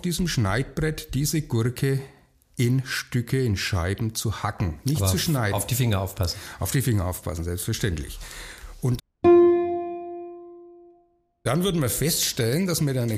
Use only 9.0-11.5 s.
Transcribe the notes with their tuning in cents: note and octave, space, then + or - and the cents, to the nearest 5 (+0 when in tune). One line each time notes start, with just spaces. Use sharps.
F4 -10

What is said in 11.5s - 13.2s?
dann würden wir feststellen, dass mit einer